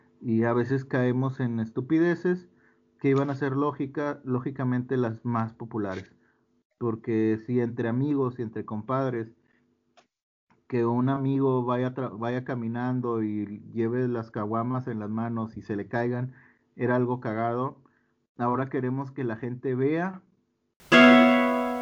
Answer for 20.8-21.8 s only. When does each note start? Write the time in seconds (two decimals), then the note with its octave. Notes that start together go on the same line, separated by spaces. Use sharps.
20.92 B3 C#5 E5 F5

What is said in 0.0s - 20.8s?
Y a veces caemos en estupideces que iban a ser lógica lógicamente las más populares. Porque si entre amigos y entre compadres que un amigo vaya vaya caminando y lleve las caguamas en las manos y se le caigan era algo cagado ahora queremos que la gente vea